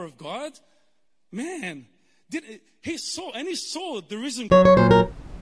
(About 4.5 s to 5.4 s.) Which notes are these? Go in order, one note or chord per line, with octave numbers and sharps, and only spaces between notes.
F#3 C#5
C#5
A#2 C5
A#4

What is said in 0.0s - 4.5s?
of God? Man, did, he saw, and he saw the risen